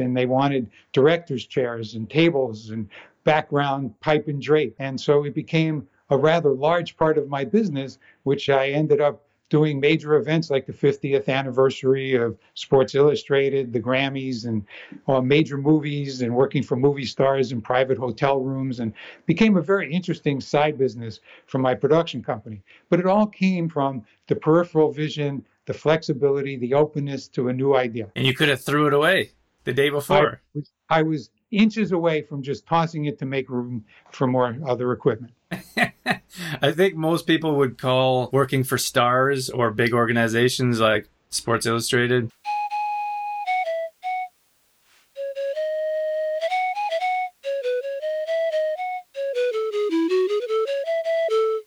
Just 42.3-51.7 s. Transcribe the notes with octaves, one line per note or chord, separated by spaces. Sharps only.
G#5
G#5
F#5
E5
F#5
C#5
C#5
D#5
E5
F#5
G#5
E5
F#5
C#5
B4
C#5
D#5
E5
D#5
F#5
C#5
B4
A4
G#4
E4
F#4
G#4
B4
A4
C#5
E5
E5
A4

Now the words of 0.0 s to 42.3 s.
And they wanted director's chairs and tables and background pipe and drape. And so it became a rather large part of my business, which I ended up doing major events like the 50th anniversary of Sports Illustrated, the Grammys, and uh, major movies, and working for movie stars in private hotel rooms, and became a very interesting side business for my production company. But it all came from the peripheral vision, the flexibility, the openness to a new idea. And you could have threw it away the day before. I was, I was inches away from just tossing it to make room for more other equipment. I think most people would call working for stars or big organizations like Sports Illustrated